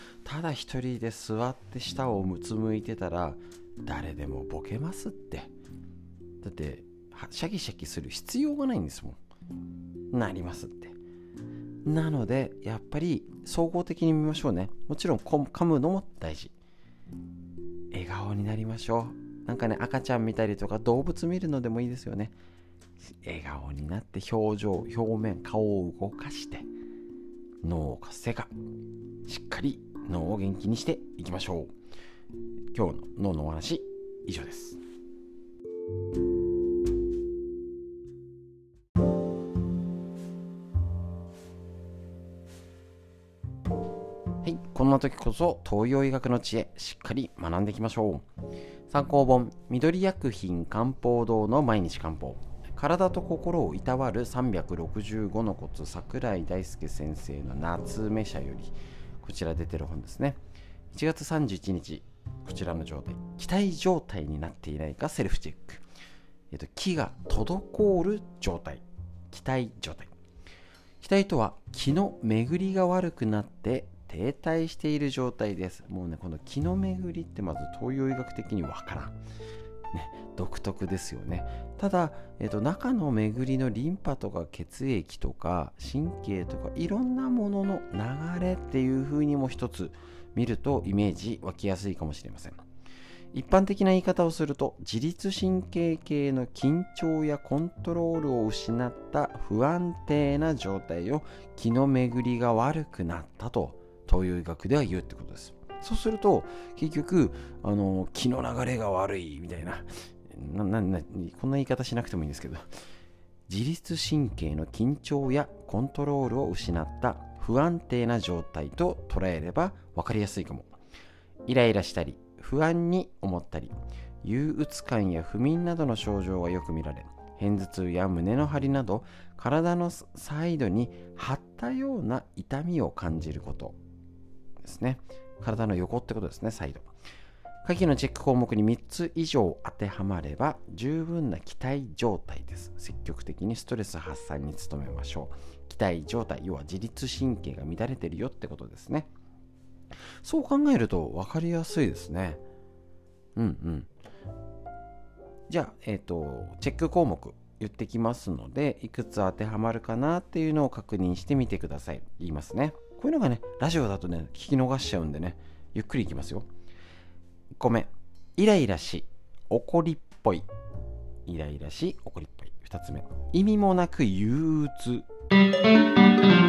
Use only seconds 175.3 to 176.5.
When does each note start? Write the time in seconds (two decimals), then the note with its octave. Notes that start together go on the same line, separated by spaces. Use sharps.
175.31 G3 G4
175.53 C#5
175.64 A3
175.75 D4
175.96 G3 A#3
176.18 G4
176.23 G3
176.30 F3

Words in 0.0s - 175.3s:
ただ一人で座って舌をむつむいてたら誰でもボケますって。だってシャキシャキする必要がないんですもん。なりますって。なのでやっぱり総合的に見ましょうね。もちろん噛むのも大事。笑顔になりましょう。なんかね赤ちゃん見たりとか動物見るのでもいいですよね。笑顔になって表情表面顔を動かして脳活性化。しっかり脳を元気にしていきましょう。今日の脳のお話以上です。はいこんな時こそ東洋医学の知恵しっかり学んでいきましょう。参考本緑薬品漢方堂の毎日漢方。体と心をいたわる365のコツ桜井大輔先生の夏目社より こちら出てる本ですね。1月31日 こちらの状態。期待状態になっていないかセルフチェック、えっと、気が滞る状態。期待状態。期待とは気の巡りが悪くなって停滞している状態ですもうねこの気の巡りってまず東洋医学的にわからんね、独特ですよね。ただ、えっと、中の巡りのリンパとか血液とか神経とかいろんなものの流れっていう風にも一つ見るとイメージ湧きやすいかもしれません。一般的な言い方をすると自律神経系の緊張やコントロールを失った不安定な状態を気の巡りが悪くなったと東洋医学では言うってことです。そうすると、結局、あの、気の流れが悪いみたいな、な、な、な、こんな言い方しなくてもいいんですけど、自律神経の緊張やコントロールを失った不安定な状態と捉えれば分かりやすいかも。イライラしたり、不安に思ったり、憂鬱感や不眠などの症状がよく見られ、片頭痛や胸の張りなど体のサイドに張ったような痛みを感じることですね。体の横ってことですね、サイド。下記のチェック項目に3つ以上当てはまれば十分な期待状態です。積極的にストレス発散に努めましょう。期待状態、要は自律神経が乱れてるよってことですね。そう考えると分かりやすいですね。うんうん。じゃあ、えっ、ー、と、チェック項目言ってきますので、いくつ当てはまるかなっていうのを確認してみてください。言いますね。こういうのがね、ラジオだとね、聞き逃しちゃうんでね、ゆっくりいきますよ。ごめん。イライラし、怒りっぽい。イライラし、怒りっぽい。二つ目。意味もなく憂鬱。